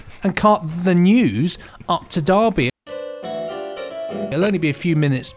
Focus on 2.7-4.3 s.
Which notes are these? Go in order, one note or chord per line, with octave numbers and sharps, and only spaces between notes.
D4 B4 C5
D2 E3 E4 F#4 C#6
D4 F4 G4 F5
C#4 A4 A#4 C5 D5
E4
C#2 G2 E3 A#3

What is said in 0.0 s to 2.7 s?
and cart the news up to Derby.